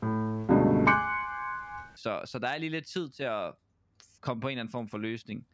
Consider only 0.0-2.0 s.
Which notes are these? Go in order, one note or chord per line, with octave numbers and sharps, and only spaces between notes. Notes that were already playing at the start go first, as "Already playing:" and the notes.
A2
C#2 G2 B2 D3 A3
G#5 C6 D6 F#6 G6 C#7